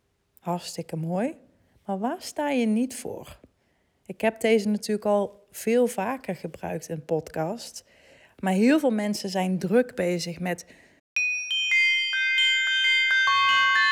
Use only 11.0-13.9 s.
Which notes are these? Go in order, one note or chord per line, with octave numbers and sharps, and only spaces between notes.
D#7
G7
C7
G6
G7
G6
C7
G6
C#6
F#7
A6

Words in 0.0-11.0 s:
Hartstikke mooi. Maar waar sta je niet voor? Ik heb deze natuurlijk al veel vaker gebruikt in podcast. Maar heel veel mensen zijn druk bezig met: